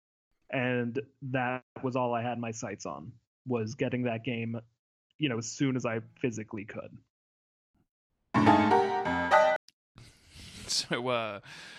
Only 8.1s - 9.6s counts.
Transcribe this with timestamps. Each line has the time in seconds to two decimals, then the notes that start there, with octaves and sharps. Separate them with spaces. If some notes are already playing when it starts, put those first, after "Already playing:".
8.34 F#2 A2 D3
8.46 G#2 A3 D#4 F5 G#5 A5
8.71 G4 A#4 F#5
9.05 F2
9.31 D5 D#5 G5 A5 F#6 B6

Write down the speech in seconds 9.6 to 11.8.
So, uh,